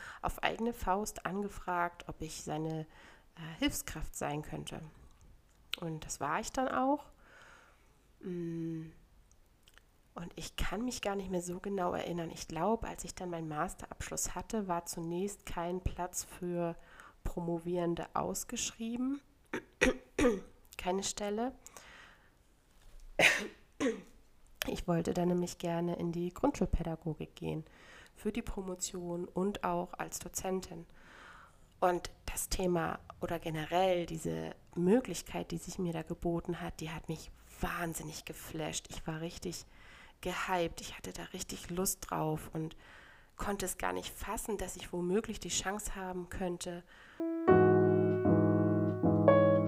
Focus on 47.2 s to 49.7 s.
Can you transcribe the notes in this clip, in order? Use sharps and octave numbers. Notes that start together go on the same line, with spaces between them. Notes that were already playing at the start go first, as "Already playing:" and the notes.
Already playing: E4
G#2 E3 F#4
G#2 E3
G#2 E3
C#5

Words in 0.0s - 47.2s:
auf eigene Faust angefragt, ob ich seine äh, Hilfskraft sein könnte. Und das war ich dann auch. Mm. Und ich kann mich gar nicht mehr so genau erinnern. Ich glaube, als ich dann meinen Masterabschluss hatte, war zunächst kein Platz für Promovierende ausgeschrieben. Keine Stelle. Ich wollte dann nämlich gerne in die Grundschulpädagogik gehen, für die Promotion und auch als Dozentin. Und das Thema oder generell diese Möglichkeit, die sich mir da geboten hat, die hat mich wahnsinnig geflasht. Ich war richtig gehypt, ich hatte da richtig Lust drauf und konnte es gar nicht fassen, dass ich womöglich die Chance haben könnte,